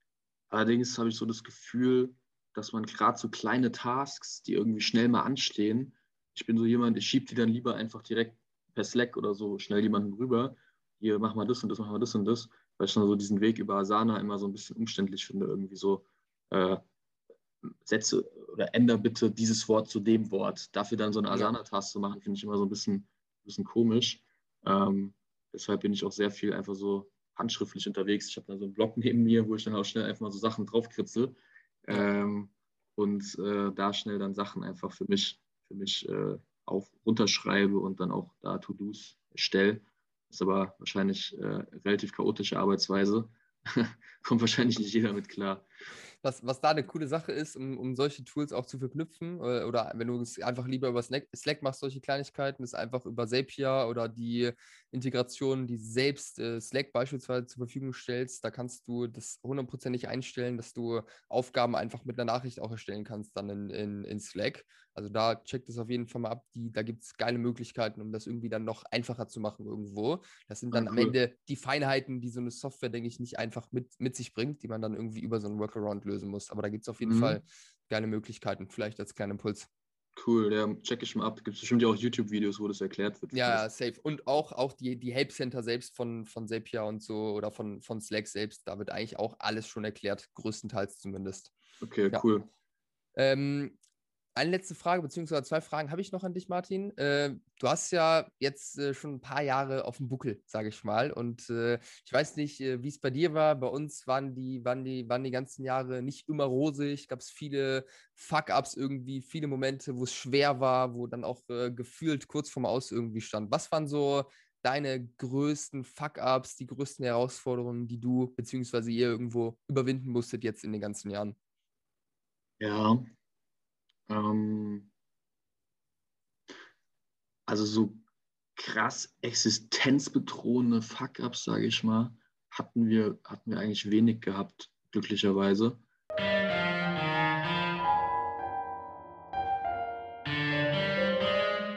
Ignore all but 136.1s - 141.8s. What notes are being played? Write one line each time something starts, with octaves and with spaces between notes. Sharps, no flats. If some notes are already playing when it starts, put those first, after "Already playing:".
Already playing: D#5
G3
D#5
F3 F5
G5
D#3
G#5
F3 B5
B5
G#5
B5
G#5
G5
G5
F5
D3
D5
G3 D5
C5
G#3 D5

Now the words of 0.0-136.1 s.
Allerdings habe ich so das Gefühl, dass man gerade so kleine Tasks, die irgendwie schnell mal anstehen, ich bin so jemand, ich schiebe die dann lieber einfach direkt per Slack oder so schnell jemanden rüber. Hier, mach mal das und das, mach mal das und das, weil ich dann so diesen Weg über Asana immer so ein bisschen umständlich finde, irgendwie so. Äh, setze oder ändere bitte dieses Wort zu dem Wort. Dafür dann so eine Asana-Task zu machen, finde ich immer so ein bisschen, bisschen komisch. Ähm, deshalb bin ich auch sehr viel einfach so handschriftlich unterwegs. Ich habe da so einen Blog neben mir, wo ich dann auch schnell einfach mal so Sachen draufkritzel ähm, und äh, da schnell dann Sachen einfach für mich, für mich äh, auf runterschreibe und dann auch da To-Dos stelle. Ist aber wahrscheinlich äh, relativ chaotische Arbeitsweise. Kommt wahrscheinlich nicht jeder mit klar was, was da eine coole Sache ist, um, um solche Tools auch zu verknüpfen. Oder, oder wenn du es einfach lieber über Slack, Slack machst, solche Kleinigkeiten, ist einfach über Zapier oder die Integration, die selbst äh, Slack beispielsweise zur Verfügung stellst. Da kannst du das hundertprozentig einstellen, dass du Aufgaben einfach mit einer Nachricht auch erstellen kannst, dann in, in, in Slack. Also da checkt es auf jeden Fall mal ab. Die, da gibt es geile Möglichkeiten, um das irgendwie dann noch einfacher zu machen irgendwo. Das sind dann ja, cool. am Ende die Feinheiten, die so eine Software, denke ich, nicht einfach mit, mit sich bringt, die man dann irgendwie über so einen Workaround lösen muss. Aber da gibt es auf jeden mhm. Fall geile Möglichkeiten, vielleicht als kleinen Impuls. Cool, ja, check ich mal ab. Gibt es bestimmt ja auch YouTube-Videos, wo das erklärt wird. Ja, safe. Und auch, auch die, die Help Center selbst von, von Zapier und so oder von, von Slack selbst, da wird eigentlich auch alles schon erklärt, größtenteils zumindest. Okay, ja. cool. Ähm, eine letzte Frage, beziehungsweise zwei Fragen habe ich noch an dich, Martin. Äh, du hast ja jetzt äh, schon ein paar Jahre auf dem Buckel, sage ich mal. Und äh, ich weiß nicht, äh, wie es bei dir war. Bei uns waren die, waren die, waren die ganzen Jahre nicht immer rosig. Gab es viele Fuck-Ups irgendwie, viele Momente, wo es schwer war, wo dann auch äh, gefühlt kurz vorm Aus irgendwie stand. Was waren so deine größten Fuck-Ups, die größten Herausforderungen, die du beziehungsweise ihr irgendwo überwinden musstet jetzt in den ganzen Jahren? Ja, ähm, also so krass existenzbedrohende Fuck-Ups, sage ich mal, hatten wir, hatten wir eigentlich wenig gehabt, glücklicherweise.